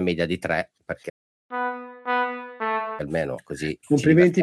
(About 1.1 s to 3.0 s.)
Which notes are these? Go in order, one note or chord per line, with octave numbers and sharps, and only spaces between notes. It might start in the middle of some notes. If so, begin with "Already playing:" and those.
B3
B3
A3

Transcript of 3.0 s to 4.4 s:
almeno così... Complimenti